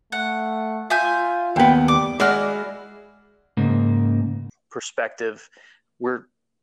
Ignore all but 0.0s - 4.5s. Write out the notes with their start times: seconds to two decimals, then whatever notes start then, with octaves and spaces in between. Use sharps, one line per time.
0.12 A3 F#5
0.90 F4 E5 G#5 G6
1.56 D#2 B3 G5
1.88 G3 D6
2.20 G#3 E4 F#4 D5 F6
3.57 G#2 C#3 A#3